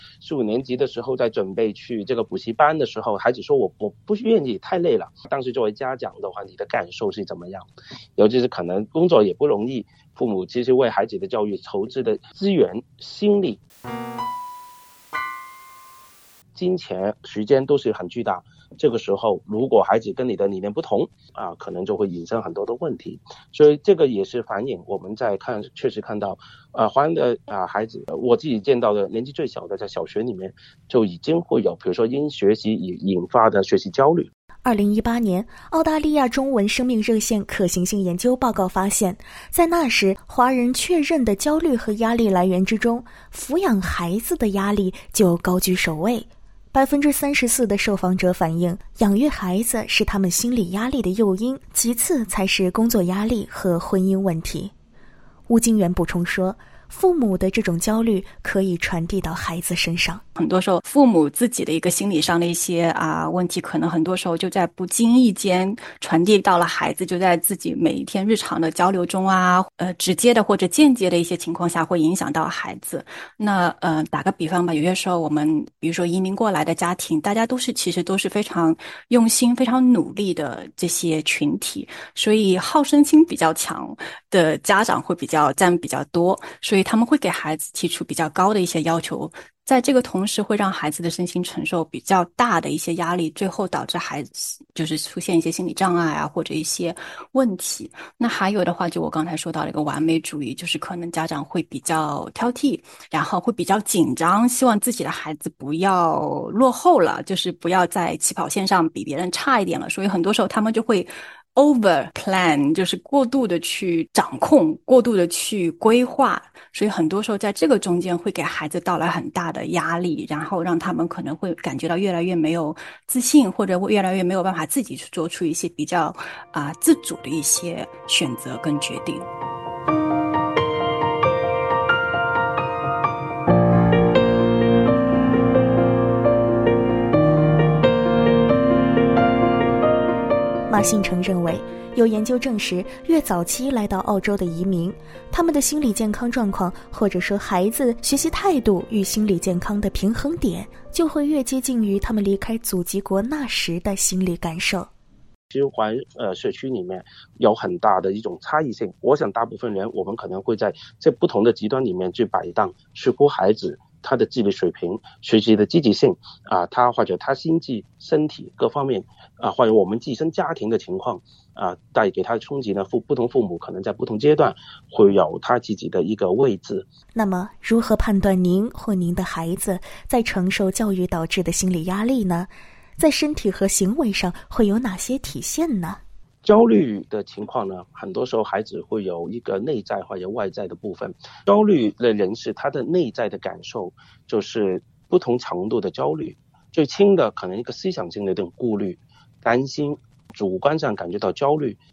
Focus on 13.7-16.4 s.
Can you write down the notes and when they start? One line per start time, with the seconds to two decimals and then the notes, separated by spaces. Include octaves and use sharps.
13.84 B2 A#3
14.18 B5
15.13 C6 D6 F#6 B6 C7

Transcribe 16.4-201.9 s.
金钱、时间都是很巨大。这个时候，如果孩子跟你的理念不同啊，可能就会引申很多的问题。所以这个也是反映我们在看，确实看到呃，华人的啊孩子，我自己见到的年纪最小的，在小学里面就已经会有，比如说因学习引引发的学习焦虑。二零一八年，澳大利亚中文生命热线可行性研究报告发现，在那时华人确认的焦虑和压力来源之中，抚养孩子的压力就高居首位。百分之三十四的受访者反映，养育孩子是他们心理压力的诱因，其次才是工作压力和婚姻问题。吴金元补充说。父母的这种焦虑可以传递到孩子身上。很多时候，父母自己的一个心理上的一些啊问题，可能很多时候就在不经意间传递到了孩子，就在自己每一天日常的交流中啊，呃，直接的或者间接的一些情况下，会影响到孩子。那呃，打个比方吧，有些时候我们比如说移民过来的家庭，大家都是其实都是非常用心、非常努力的这些群体，所以好胜心比较强的家长会比较占比较多，所以。他们会给孩子提出比较高的一些要求，在这个同时会让孩子的身心承受比较大的一些压力，最后导致孩子就是出现一些心理障碍啊，或者一些问题。那还有的话，就我刚才说到了一个完美主义，就是可能家长会比较挑剔，然后会比较紧张，希望自己的孩子不要落后了，就是不要在起跑线上比别人差一点了。所以很多时候他们就会。Over plan 就是过度的去掌控，过度的去规划，所以很多时候在这个中间会给孩子带来很大的压力，然后让他们可能会感觉到越来越没有自信，或者越来越没有办法自己去做出一些比较啊自主的一些选择跟决定。信诚认为，有研究证实，越早期来到澳洲的移民，他们的心理健康状况，或者说孩子学习态度与心理健康的平衡点，就会越接近于他们离开祖籍国那时的心理感受。其实环呃社区里面有很大的一种差异性，我想大部分人我们可能会在这不同的极端里面去摆荡，似乎孩子。他的智力水平、学习的积极性啊，他或者他心智、身体各方面啊，或者我们自身家庭的情况啊，带给他的冲击呢？父不同父母可能在不同阶段会有他自己的一个位置。那么，如何判断您或您的孩子在承受教育导致的心理压力呢？在身体和行为上会有哪些体现呢？焦虑的情况呢，很多时候孩子会有一个内在或者外在的部分。焦虑的人士，他的内在的感受就是不同程度的焦虑，最轻的可能一个思想性的这种顾虑、担心，主观上感觉到焦虑；